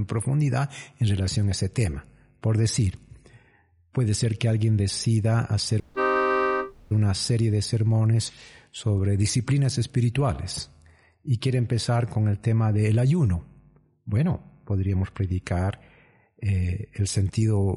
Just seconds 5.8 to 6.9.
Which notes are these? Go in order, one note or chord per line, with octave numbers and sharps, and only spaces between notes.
C4 D#4 G4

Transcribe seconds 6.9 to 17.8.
una serie de sermones sobre disciplinas espirituales y quiere empezar con el tema del ayuno. Bueno, podríamos predicar eh, el sentido